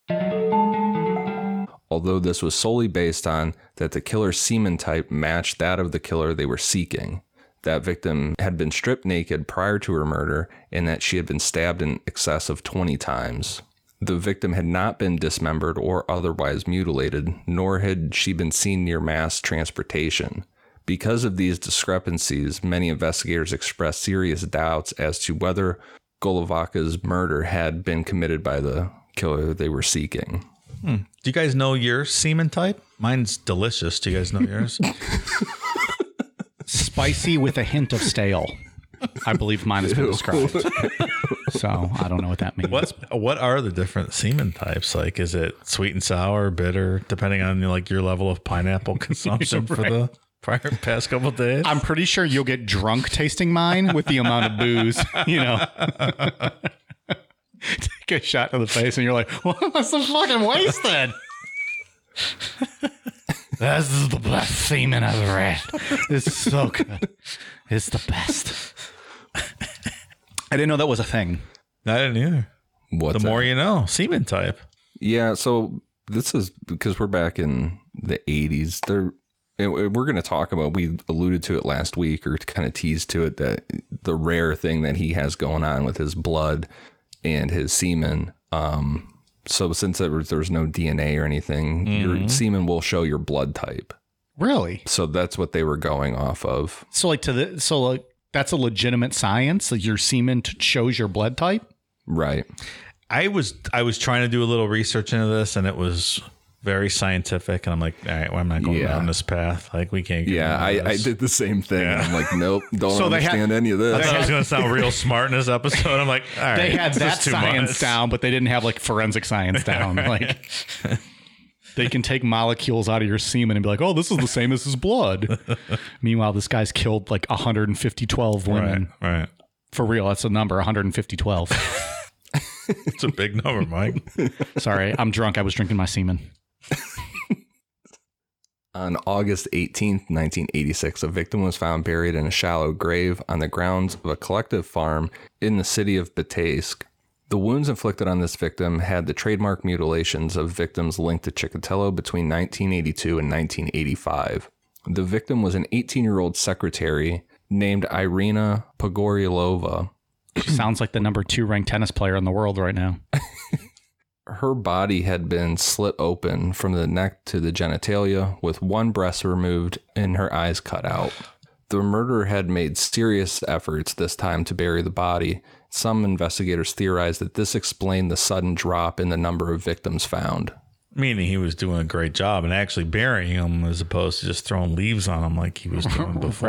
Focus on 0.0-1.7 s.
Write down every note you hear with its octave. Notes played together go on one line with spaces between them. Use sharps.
F3 D#5
F#3
F#3 A4
G#3 A5
G#3 A5
E3 A4
F#3
F#5
G3
F#5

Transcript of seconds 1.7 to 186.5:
Although this was solely based on that the killer's semen type matched that of the killer they were seeking. That victim had been stripped naked prior to her murder and that she had been stabbed in excess of 20 times. The victim had not been dismembered or otherwise mutilated, nor had she been seen near mass transportation. Because of these discrepancies, many investigators expressed serious doubts as to whether Golovaka's murder had been committed by the killer they were seeking. Hmm. Do you guys know your semen type? Mine's delicious. Do you guys know yours? Spicy with a hint of stale. I believe mine has been described. So I don't know what that means. what what are the different semen types? Like is it sweet and sour, bitter, depending on like your level of pineapple consumption for the prior past couple days? I'm pretty sure you'll get drunk tasting mine with the amount of booze, you know. Take a shot to the face and you're like, well, that's so fucking wasted. This is the best semen I've ever had. It's so good. It's the best. I didn't know that was a thing. I didn't either. What The more that? you know. Semen type. Yeah, so this is because we're back in the 80s. There and we're going to talk about we alluded to it last week or kind of teased to it that the rare thing that he has going on with his blood and his semen um so since there was, there was no DNA or anything, your mm-hmm. semen will show your blood type. Really? So that's what they were going off of. So like to the so like that's a legitimate science. Like your semen t- shows your blood type. Right. I was I was trying to do a little research into this and it was very scientific and I'm like, all right, well, I'm not going Yeah. down this path. Like we can't get Yeah, I, I did the same thing. I'm like, nope, don't So they had- understand any of this. I thought I was going to sound real smart in this episode. I'm like, all right, They had this that is too science much. down, but they didn't have like forensic science down. Like they can take molecules out of your semen and be like, "Oh, this is the same as his blood." Meanwhile, this guy's killed like 150 12 women. Right, right. For real, that's a number 150 12. It's a big number, Mike. Sorry, I'm drunk. I was drinking my semen. On August 18th, 1986, a victim was found buried in a shallow grave on the grounds of a collective farm in the city of Bataysk. The wounds inflicted on this victim had the trademark mutilations of victims linked to Chikatilo between 1982 and 1985. The victim was an 18 year old secretary named Irina Pogoryalova. She sounds like the number two ranked tennis player in the world right now. Her body had been slit open from the neck to the genitalia, with one breast removed and her eyes cut out. The murderer had made serious efforts this time to bury the body. Some investigators theorized that this explained the sudden drop in the number of victims found. Meaning he was doing a great job and actually burying them as opposed to just throwing leaves on them like he was doing before.